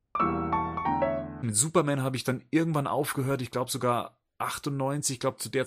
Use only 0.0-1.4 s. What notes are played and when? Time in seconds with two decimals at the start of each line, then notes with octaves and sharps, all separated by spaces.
0.15 D6
0.19 E1 E2 E3 G3 A#3 C#6 E6
0.52 A5 C#6
0.77 C#6
0.85 E2 D3 A3 G5 A#5
1.02 C#5 E5